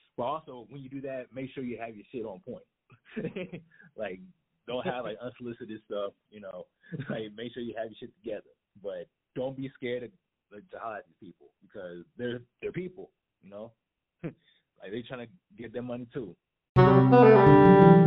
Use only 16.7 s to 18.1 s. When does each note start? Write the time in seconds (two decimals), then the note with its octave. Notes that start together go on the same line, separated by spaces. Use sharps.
16.76 C3 F#3
16.88 G3
17.12 B3
17.23 A3
17.36 G3
17.46 D3
17.65 F#3
17.82 E3